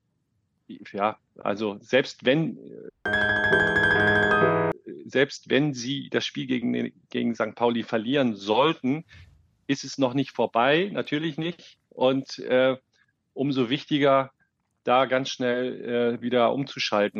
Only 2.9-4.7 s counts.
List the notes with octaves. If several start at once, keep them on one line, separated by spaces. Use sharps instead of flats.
G#2 G6
G#6
G6
G#6
G6
G#6
E3 G#3 G6
G#6
G6
G#6
G6
G#6
G#2 G6
G#6
G6
G#6
D#6 G6
E3 G#3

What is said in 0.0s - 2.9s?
ja, also selbst wenn,